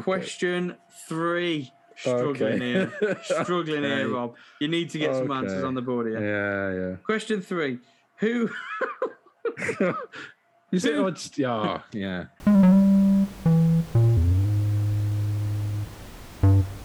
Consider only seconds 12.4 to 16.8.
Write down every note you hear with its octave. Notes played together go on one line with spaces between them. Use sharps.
G#3
G3
F#3
G3
E3
A#2
E2
F2
F#2
G2
G#2
G2